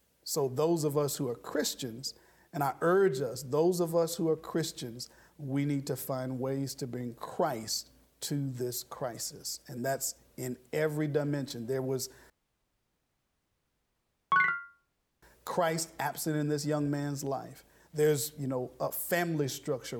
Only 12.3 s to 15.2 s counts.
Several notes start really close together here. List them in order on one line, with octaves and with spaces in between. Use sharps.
C#6 F#6 C7 B6 F6